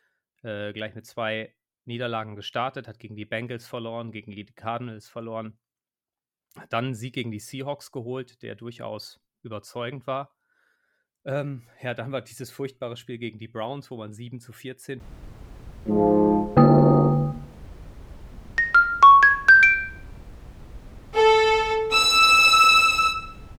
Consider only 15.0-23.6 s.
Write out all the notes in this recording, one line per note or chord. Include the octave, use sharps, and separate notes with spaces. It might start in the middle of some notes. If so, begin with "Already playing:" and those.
G#2 F3
G1 F#2 D3 A#3 D#6
A#6
F6
C#6
G#6
G6
D7
A4
E6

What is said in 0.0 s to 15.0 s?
äh, gleich mit zwei Niederlagen gestartet, hat gegen die Bengals verloren, gegen die Cardinals verloren. Hat dann einen Sieg gegen die Seahawks geholt, der durchaus überzeugend war. Ähm, ja, dann war dieses furchtbare Spiel gegen die Browns, wo man 7 zu 14